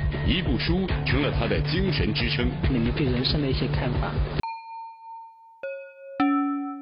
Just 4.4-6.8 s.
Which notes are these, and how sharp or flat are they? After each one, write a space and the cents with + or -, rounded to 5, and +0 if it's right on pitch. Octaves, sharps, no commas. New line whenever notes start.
A#5 -45
C#5 -25
C#4 +35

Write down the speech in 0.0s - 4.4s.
一部书成了他的精神支撑。里面对人生的一些看法，